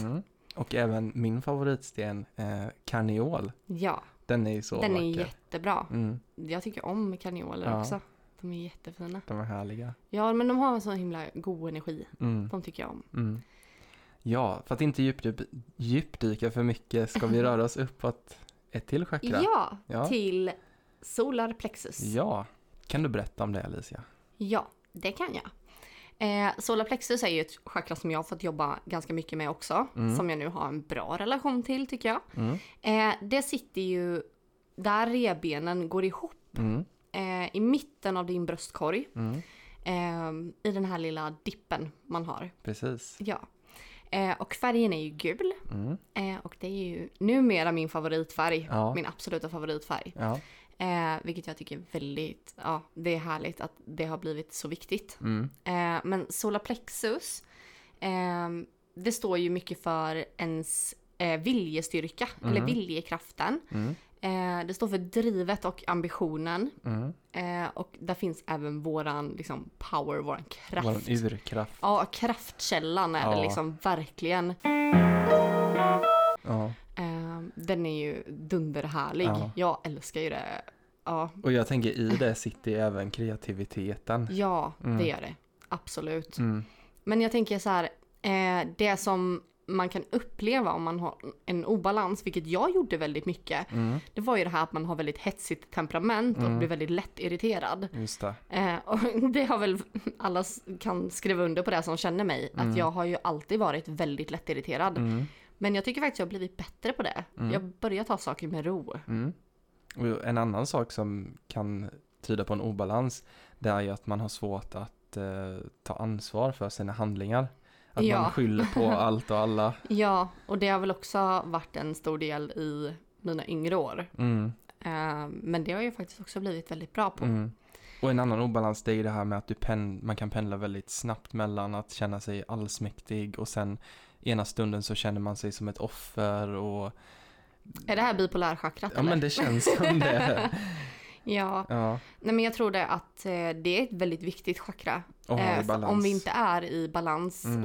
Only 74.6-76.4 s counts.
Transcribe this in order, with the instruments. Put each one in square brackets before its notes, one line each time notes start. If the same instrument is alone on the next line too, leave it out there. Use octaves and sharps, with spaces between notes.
[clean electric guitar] D4
[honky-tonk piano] F2 [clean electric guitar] F3 G#3
[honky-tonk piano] A#4 D#5
[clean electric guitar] F3 F#4
E5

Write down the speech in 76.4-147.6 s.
Ja. Eh, den är ju dunderhärlig. Ja. Jag älskar ju det. Ja, Och jag tänker i det sitter även kreativiteten. ja Mm. det gör det. Absolut. Mm. Men jag tänker så här, eh, det som man kan uppleva om man har en obalans, vilket jag gjorde väldigt mycket, Mm. det var ju det här att man har väldigt hetsigt temperament och Mm. blir väldigt lätt irriterad. Just det. Eh, och det har väl alla kan skriva under på det som känner mig, Mm. att jag har ju alltid varit väldigt lättirriterad. Mm. Men jag tycker faktiskt jag har blivit bättre på det. Mm. Jag börjar ta saker med ro. En annan sak som kan tyda på en obalans, det är ju att man har svårt att eh, ta ansvar för sina handlingar. Att Ja. man skyller på allt och alla. Ja, och det har väl också varit en stor del i mina yngre år. Mm. Eh, men det har jag faktiskt också blivit väldigt bra på. Mm. Och en annan obalans det är ju det här med att du pen, man kan pendla väldigt snabbt mellan att känna sig allsmäktig och sen ena stunden så känner man sig som ett offer och Är det här bipolärchakrat ja eller? men det känns som det. Ja, Ja, nej men jag tror det att eh, det är ett väldigt viktigt chakra. balans. om vi inte är i balans Mm.